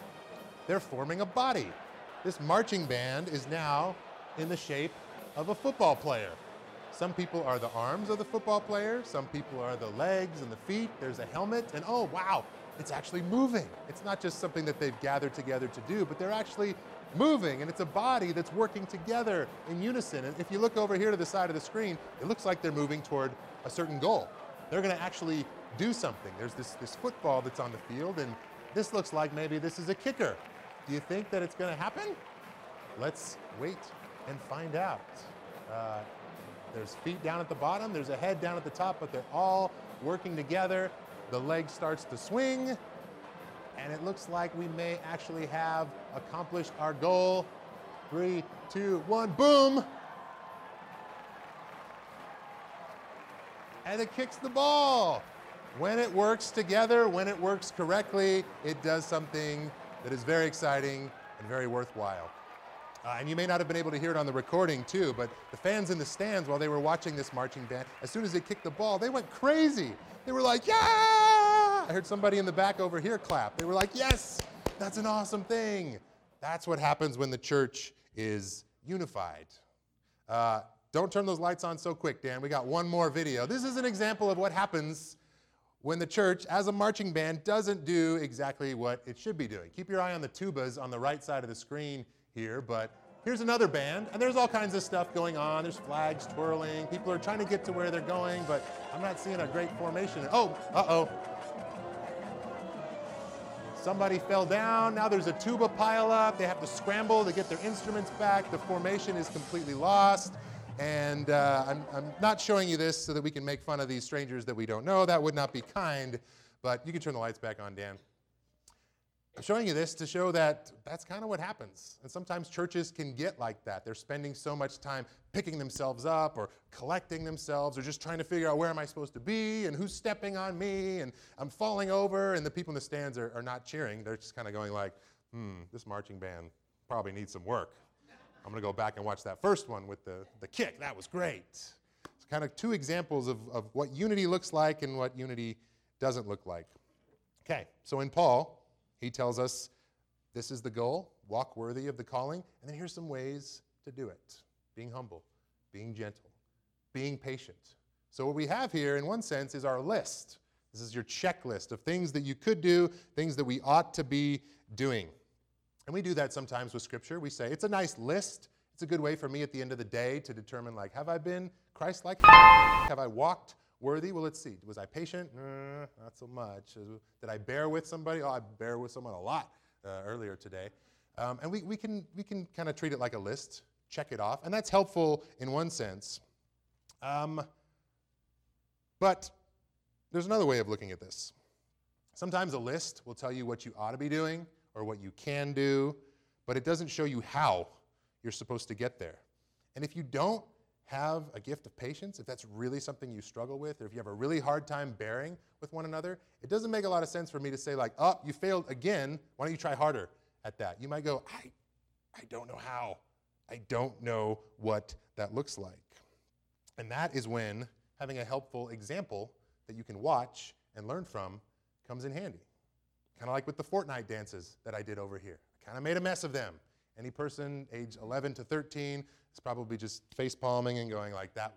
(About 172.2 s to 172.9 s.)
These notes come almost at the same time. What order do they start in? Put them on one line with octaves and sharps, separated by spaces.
D#6 A5 C6